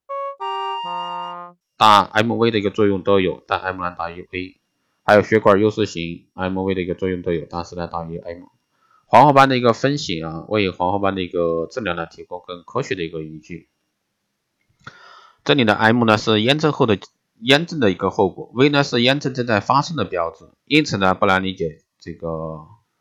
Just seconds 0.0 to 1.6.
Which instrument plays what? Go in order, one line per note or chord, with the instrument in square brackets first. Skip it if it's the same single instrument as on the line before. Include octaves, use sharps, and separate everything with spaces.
[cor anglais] C#5
[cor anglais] G4 [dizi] A#5
[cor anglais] F3